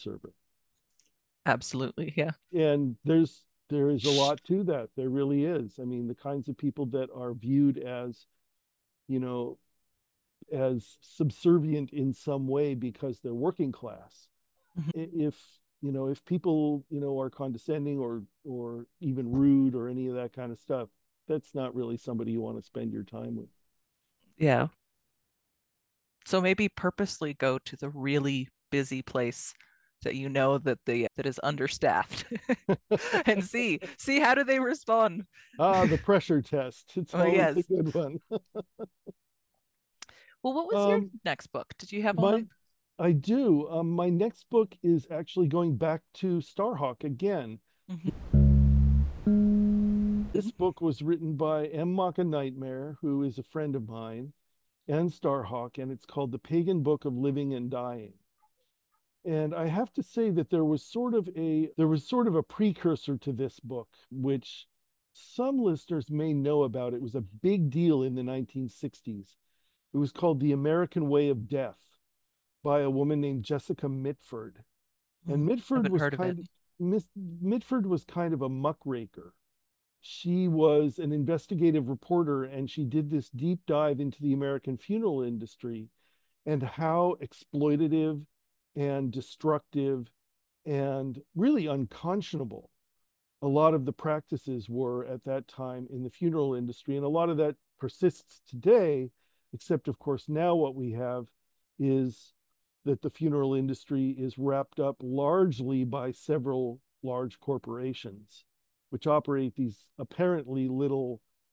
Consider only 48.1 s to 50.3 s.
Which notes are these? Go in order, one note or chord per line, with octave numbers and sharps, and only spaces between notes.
C#2
G#3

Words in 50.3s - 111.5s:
this book was written by m. Macha nightmare who is a friend of mine and starhawk and it's called the pagan book of living and dying and I have to say that there was sort of a there was sort of a precursor to this book, which some listeners may know about. It was a big deal in the 1960s. It was called The American Way of Death by a woman named Jessica Mitford. And hmm, Mitford was kind of, Miss, Mitford was kind of a muckraker. She was an investigative reporter and she did this deep dive into the American funeral industry and how exploitative and destructive and really unconscionable a lot of the practices were at that time in the funeral industry. And a lot of that persists today, except, of course, now what we have is that the funeral industry is wrapped up largely by several large corporations, which operate these apparently little